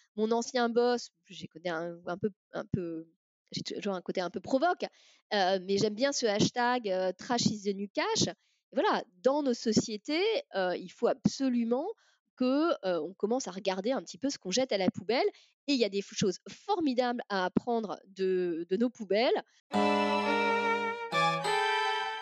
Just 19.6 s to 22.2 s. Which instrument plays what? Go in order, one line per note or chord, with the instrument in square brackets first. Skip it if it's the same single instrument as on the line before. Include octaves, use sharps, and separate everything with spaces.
[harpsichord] G#2 [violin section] D4 E6 [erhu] B5
[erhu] A#4
[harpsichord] E3 [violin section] C#5 G#5 A6 [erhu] D6
[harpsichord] G#4 [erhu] A4 [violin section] G5 B5 G6